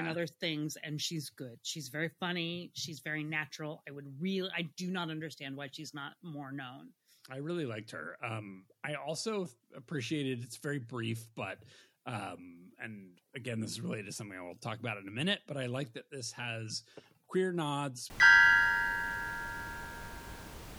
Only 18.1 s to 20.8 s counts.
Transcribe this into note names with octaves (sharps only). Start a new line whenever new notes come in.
A#5 F6 G6 G#6 B6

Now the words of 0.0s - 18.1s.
in other things and she's good. She's very funny. She's very natural. I would really I do not understand why she's not more known. I really liked her. Um, I also appreciated it's very brief, but um, and again, this is related to something I will talk about in a minute. But I like that this has queer nods,